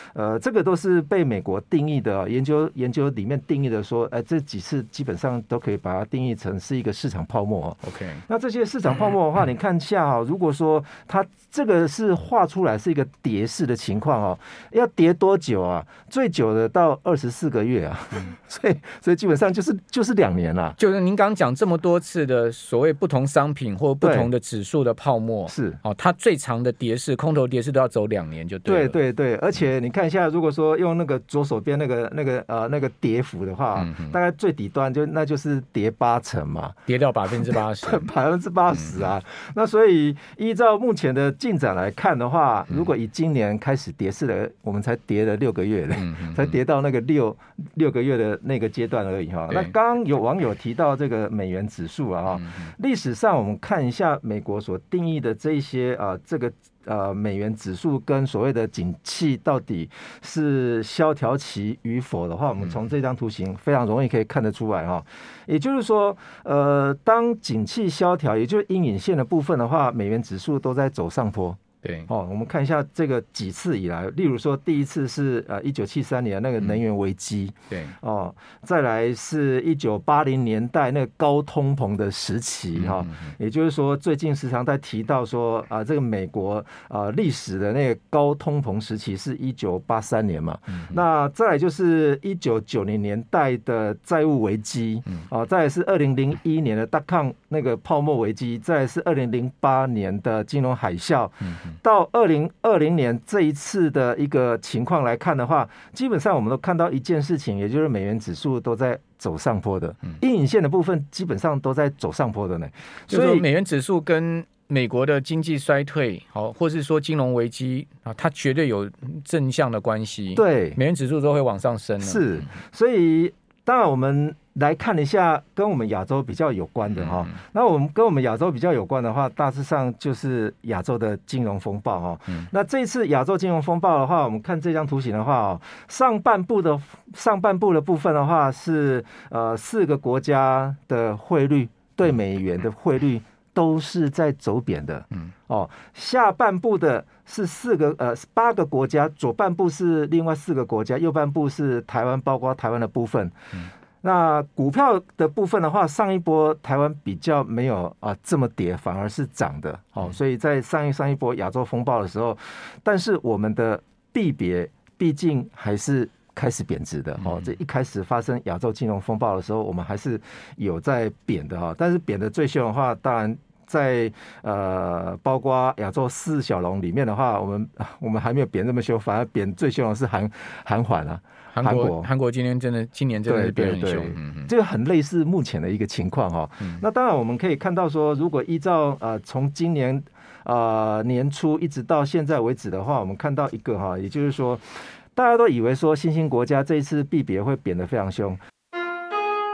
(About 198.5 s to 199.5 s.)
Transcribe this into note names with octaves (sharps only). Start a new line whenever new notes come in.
F4
G#4